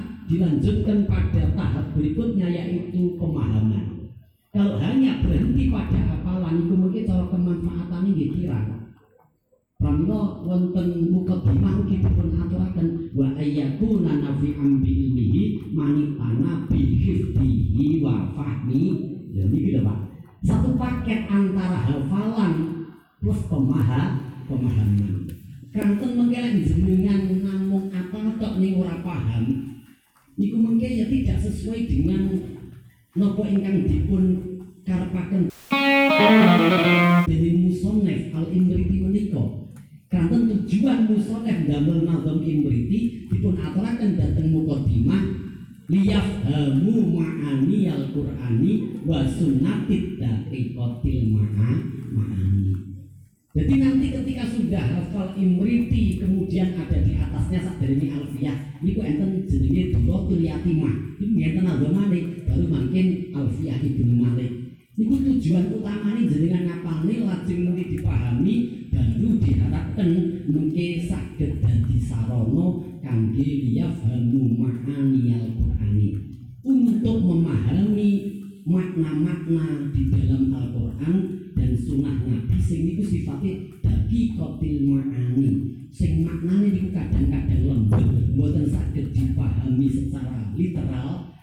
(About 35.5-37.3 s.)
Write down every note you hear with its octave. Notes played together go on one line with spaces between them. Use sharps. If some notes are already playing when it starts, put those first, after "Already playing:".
C#4
D#4
G#3
A3
F#3
F3
E3
F#3
E3
F3